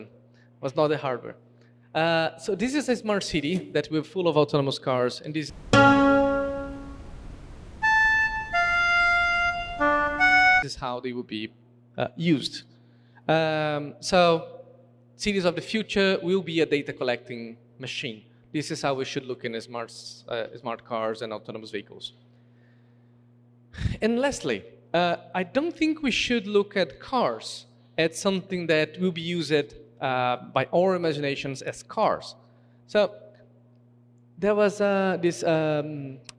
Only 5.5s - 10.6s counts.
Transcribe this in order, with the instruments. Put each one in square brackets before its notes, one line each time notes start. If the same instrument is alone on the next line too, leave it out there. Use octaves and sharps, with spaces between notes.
[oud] C#4
[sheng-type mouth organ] A5
F5
D4
F#5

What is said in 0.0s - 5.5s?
It was not the hardware. Uh, so this is a smart city that we're full of autonomous cars, and this